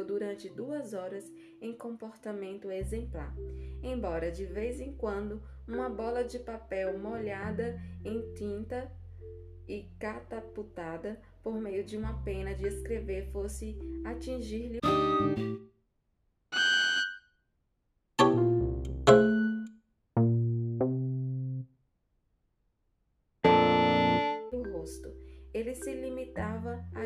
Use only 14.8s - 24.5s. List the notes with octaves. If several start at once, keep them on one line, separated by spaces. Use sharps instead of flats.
D2 D4 D#4 G4 D#6
G#2 D3
A2 G4
F#6 G6
B3 E4 G4 C#5 A5
A#2 F4
C2
C#3 A3 E4 C5 F#6
A#2
C3
F2 A#2 D4 A4